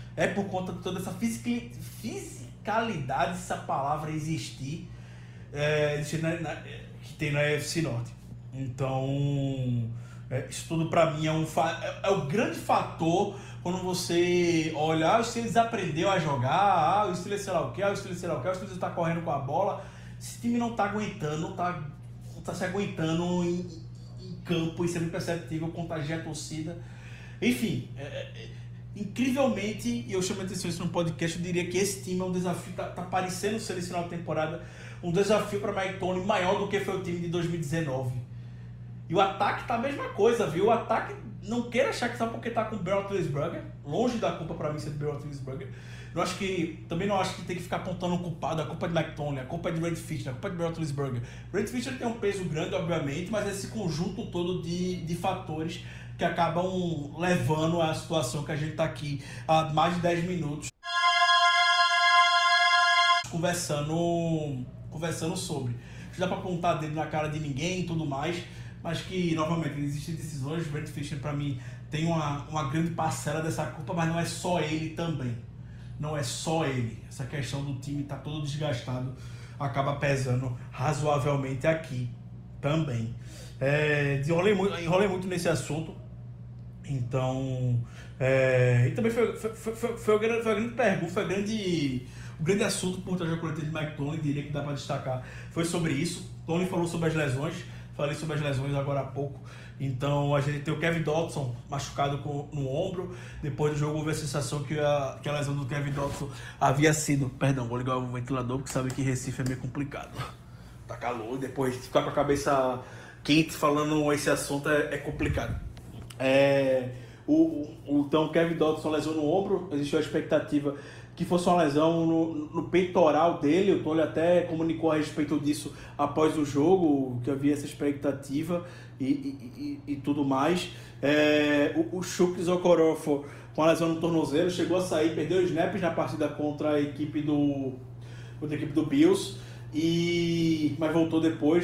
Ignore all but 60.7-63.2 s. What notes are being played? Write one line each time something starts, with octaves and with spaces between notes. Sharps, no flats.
F5 C6 G#6